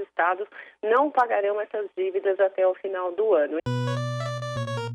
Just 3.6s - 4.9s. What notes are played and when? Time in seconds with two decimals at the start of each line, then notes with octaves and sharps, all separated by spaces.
3.66 B2 B4
3.87 C#5
3.97 D5
4.20 E5
4.26 D5
4.42 D5
4.56 A#2 C#5
4.67 C#5
4.77 A#4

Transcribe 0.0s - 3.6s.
estados não pagarão essas dívidas até o final do ano.